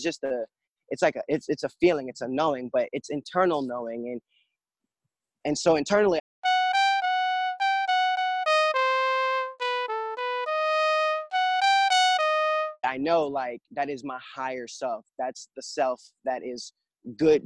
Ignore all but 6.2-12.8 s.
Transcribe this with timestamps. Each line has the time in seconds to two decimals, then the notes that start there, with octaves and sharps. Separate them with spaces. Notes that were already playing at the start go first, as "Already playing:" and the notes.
6.44 F#5
6.73 G5
7.02 F#5
7.60 G5
7.88 F#5
8.17 F#5
8.46 D#5
8.74 C5
9.60 B4
9.88 A4
10.17 B4
10.46 D#5
11.33 F#5
11.61 G5
11.90 F#5
12.19 D#5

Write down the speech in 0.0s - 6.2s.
just a it's like a it's it's a feeling it's a knowing but it's internal knowing and and so internally